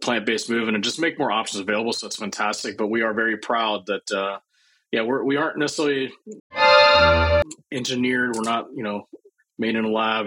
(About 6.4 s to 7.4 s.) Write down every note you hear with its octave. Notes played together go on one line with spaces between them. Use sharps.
C5 D5 A5 D#6 F6
E2 D5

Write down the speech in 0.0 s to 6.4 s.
plant based movement and just make more options available. So it's fantastic. But we are very proud that uh, yeah we're we aren't necessarily